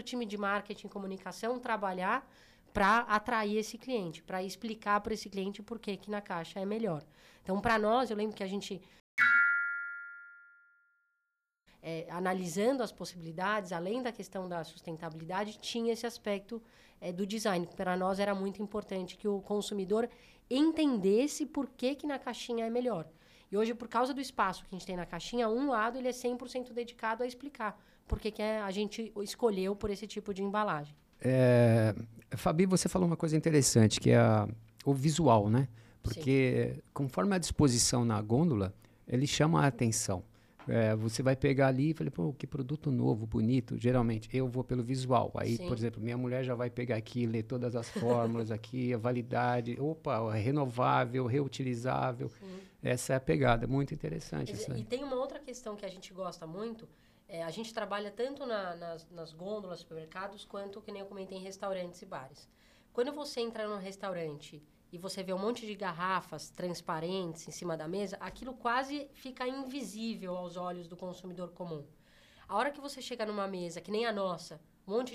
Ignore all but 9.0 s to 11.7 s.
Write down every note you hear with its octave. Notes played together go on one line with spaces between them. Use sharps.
F6 F#6 G#6 A6 B6 C#7